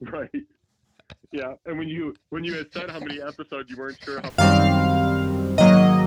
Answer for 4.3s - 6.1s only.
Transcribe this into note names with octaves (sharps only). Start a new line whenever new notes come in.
F#2 D#3 G3 C4 F5
G#2 D#3 F#3 A#3 D#5